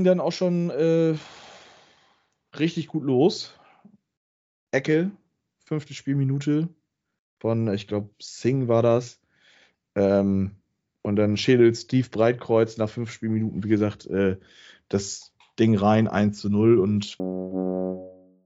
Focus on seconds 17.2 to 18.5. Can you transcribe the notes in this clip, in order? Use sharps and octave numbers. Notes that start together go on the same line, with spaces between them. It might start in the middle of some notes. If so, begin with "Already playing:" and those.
Already playing: F#2
F#2